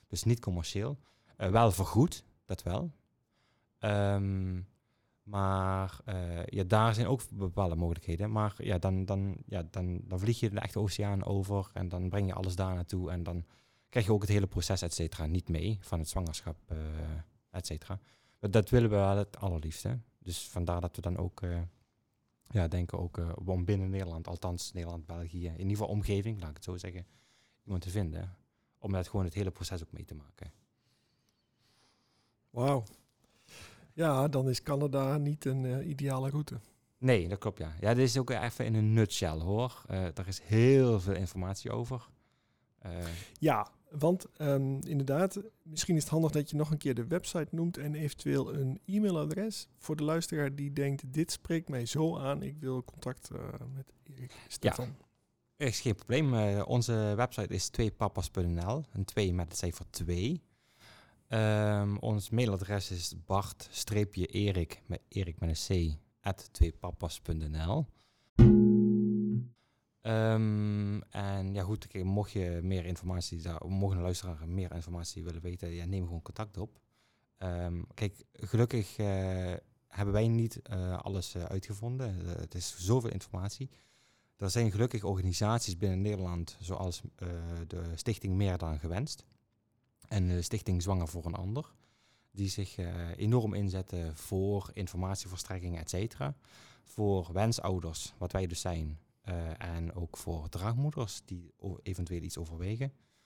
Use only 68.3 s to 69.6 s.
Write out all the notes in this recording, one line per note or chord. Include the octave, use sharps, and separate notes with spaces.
A#2 G#3